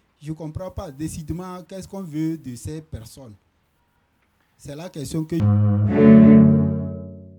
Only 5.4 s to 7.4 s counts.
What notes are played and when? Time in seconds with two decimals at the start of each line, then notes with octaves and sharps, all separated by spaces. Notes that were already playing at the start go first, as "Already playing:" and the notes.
Already playing: G#2
5.89 F#2 D3 F#3 A3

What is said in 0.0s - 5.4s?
Je ne comprends pas décidément qu'est-ce qu'on veut de ces personnes. C'est la question que